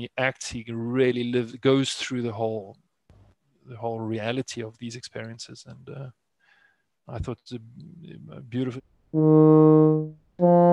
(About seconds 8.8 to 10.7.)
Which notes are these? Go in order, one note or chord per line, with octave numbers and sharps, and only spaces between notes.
D#3
F3